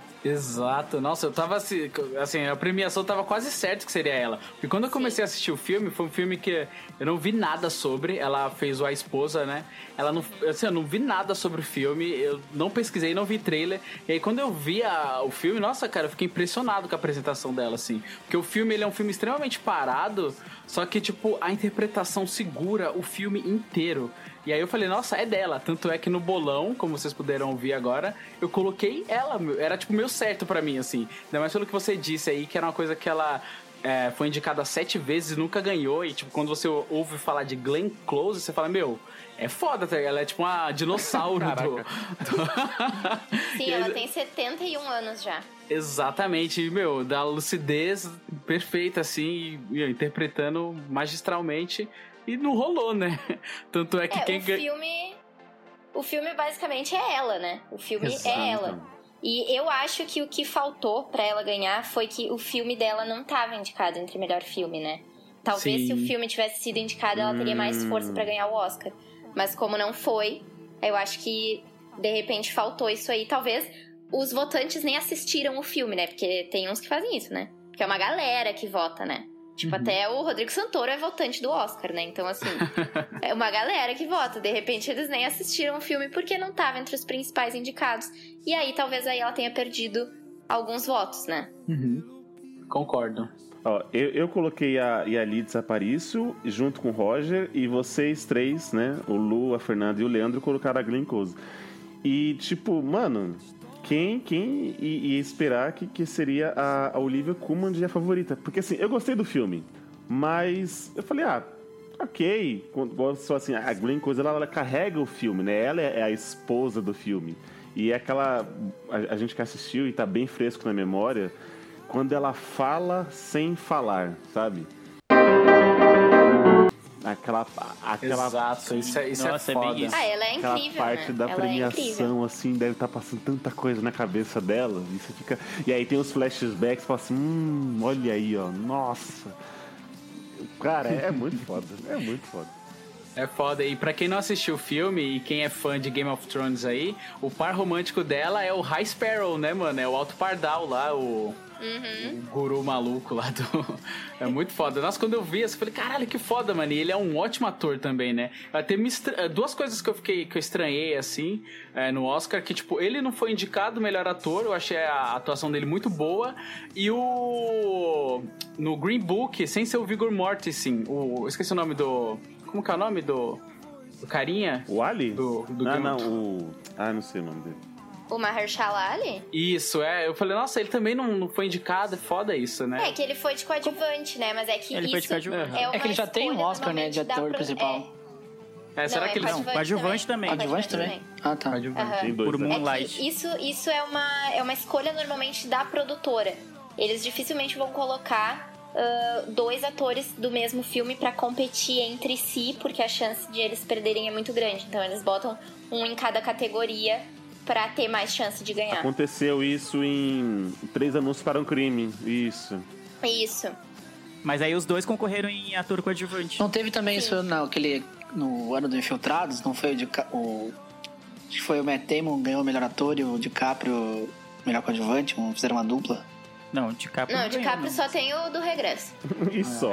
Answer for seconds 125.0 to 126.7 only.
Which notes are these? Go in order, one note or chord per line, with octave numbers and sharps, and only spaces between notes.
C4 D#4 G4
G3
C4 D#4 G4
G3
C4 D#4 G4
G3
C4 D#4 G4
B2
F#3 A3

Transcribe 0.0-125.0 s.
Exato. Nossa, eu tava assim, assim, a premiação tava quase certo que seria ela. Porque quando eu comecei a assistir o filme, foi um filme que eu não vi nada sobre. Ela fez o A Esposa, né? Ela não, assim, eu não vi nada sobre o filme, eu não pesquisei, não vi trailer. E aí quando eu vi a, o filme, nossa, cara, eu fiquei impressionado com a apresentação dela, assim. Porque o filme, ele é um filme extremamente parado, só que, tipo, a interpretação segura o filme inteiro. E aí eu falei, nossa, é dela. Tanto é que no bolão, como vocês puderam ouvir agora, eu coloquei ela. Era tipo meio certo para mim, assim. Ainda mais pelo que você disse aí, que era uma coisa que ela é, foi indicada sete vezes e nunca ganhou. E tipo, quando você ouve falar de Glenn Close, você fala, meu, é foda, tá? Ela é tipo uma dinossauro do, do... Sim, ela tem 71 anos já. Exatamente, meu, da lucidez perfeita, assim, e, e, interpretando magistralmente. E não rolou, né? Tanto é que é, quem o filme. O filme basicamente é ela, né? O filme Exato. é ela. E eu acho que o que faltou para ela ganhar foi que o filme dela não tava indicado entre melhor filme, né? Talvez Sim. se o filme tivesse sido indicado, ela teria mais força para ganhar o Oscar. Mas como não foi, eu acho que de repente faltou isso aí. Talvez os votantes nem assistiram o filme, né? Porque tem uns que fazem isso, né? Porque é uma galera que vota, né? Tipo, uhum. até o Rodrigo Santoro é votante do Oscar, né? Então, assim, é uma galera que vota. De repente, eles nem assistiram o filme porque não tava entre os principais indicados. E aí, talvez aí ela tenha perdido alguns votos, né? Uhum. Concordo. Ó, eu, eu coloquei a Yalitza Aparicio junto com o Roger e vocês três, né? O Lu, a Fernanda e o Leandro colocaram a Glenn Close. E, tipo, mano, quem, quem ia esperar que, que seria a, a Olivia Colman de a favorita? Porque assim, eu gostei do filme, mas eu falei, ah, ok. Quando só assim, a Glenn Close ela, ela, carrega o filme, né? Ela é a esposa do filme. E é aquela. A, a, gente que assistiu e tá bem fresco na memória, quando ela fala sem falar, sabe?